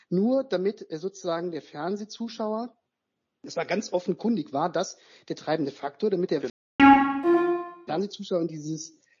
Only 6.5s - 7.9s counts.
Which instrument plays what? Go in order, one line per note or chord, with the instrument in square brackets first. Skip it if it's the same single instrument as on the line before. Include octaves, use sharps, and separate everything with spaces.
[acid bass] C#4
[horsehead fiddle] F4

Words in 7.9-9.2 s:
Fernsehzuschauer in dieses